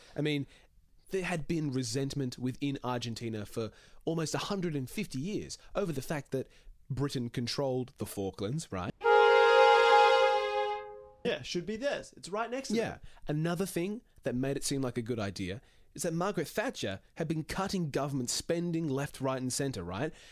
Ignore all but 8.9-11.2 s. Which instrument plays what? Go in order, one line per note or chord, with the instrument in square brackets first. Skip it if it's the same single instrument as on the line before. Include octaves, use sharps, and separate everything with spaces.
[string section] G#4 C5 [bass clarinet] A#4